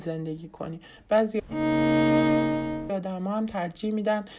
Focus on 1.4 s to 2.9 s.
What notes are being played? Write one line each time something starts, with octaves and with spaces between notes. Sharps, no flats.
C#3 A#3 D#4